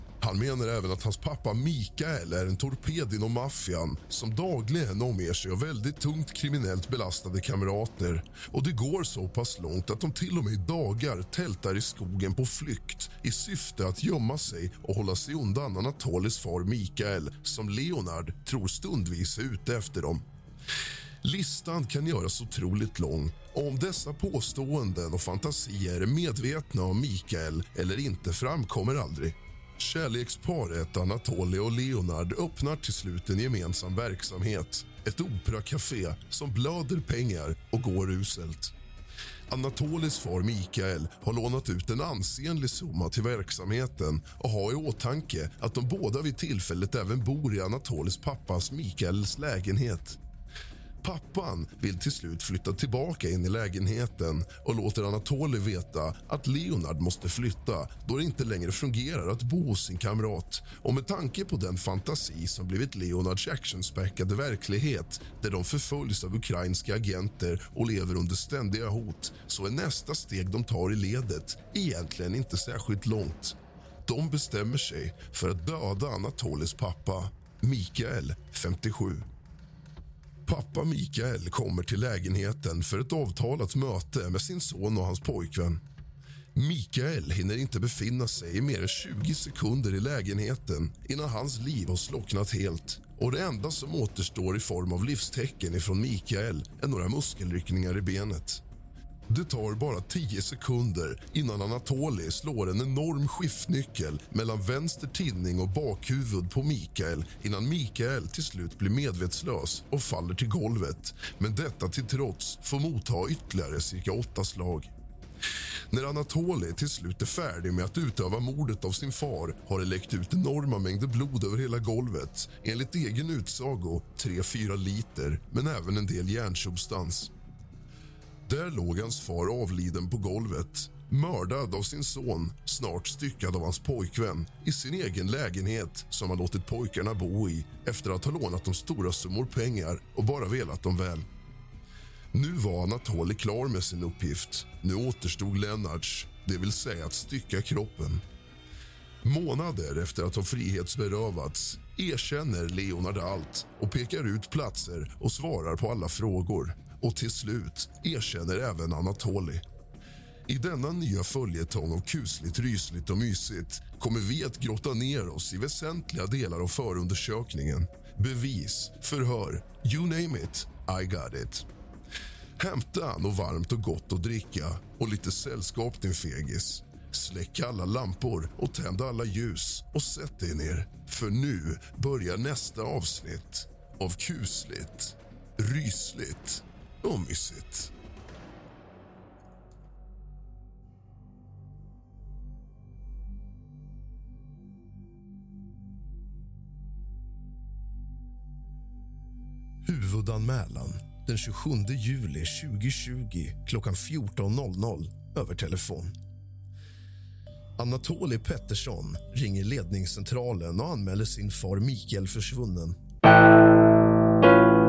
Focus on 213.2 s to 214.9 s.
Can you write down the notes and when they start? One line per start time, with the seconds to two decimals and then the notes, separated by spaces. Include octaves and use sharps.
213.24 A1 E5 G5 F#6
214.42 C#4 F4 B4